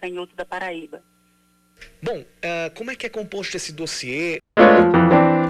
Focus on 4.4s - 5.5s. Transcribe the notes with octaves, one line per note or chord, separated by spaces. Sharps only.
G#3 A3 D4 F4 B4 C#5
F3
F2 E3
E3 C4 D4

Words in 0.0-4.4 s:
Canhoto da Paraíba. Bom, uh, como é que é composto esse dossiê?